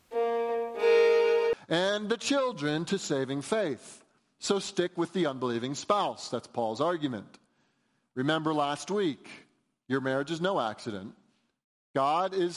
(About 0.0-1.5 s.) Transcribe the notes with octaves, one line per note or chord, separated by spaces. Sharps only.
A#3
G#3 A#4